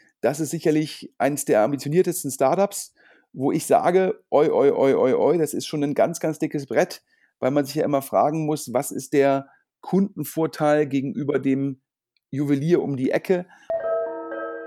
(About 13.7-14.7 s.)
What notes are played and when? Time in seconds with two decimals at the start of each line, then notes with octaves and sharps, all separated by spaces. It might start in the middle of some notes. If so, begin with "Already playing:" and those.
Already playing: E5
13.80 A#4 C#5
14.06 E4
14.32 A#4 C#5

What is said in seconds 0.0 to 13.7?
das ist sicherlich eines der ambitioniertesten Startups, wo ich sage, oi, oi, oi, oi, oi, das ist schon ein ganz, ganz dickes Brett, weil man sich ja immer fragen muss, was ist der Kundenvorteil gegenüber dem Juwelier um die Ecke?